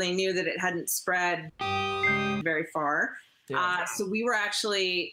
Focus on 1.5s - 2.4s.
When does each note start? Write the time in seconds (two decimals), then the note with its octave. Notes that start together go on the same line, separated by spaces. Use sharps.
1.61 G2 G4 D#6
2.03 C#3 G#3 G6 C7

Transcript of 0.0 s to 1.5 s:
they knew that it hadn't spread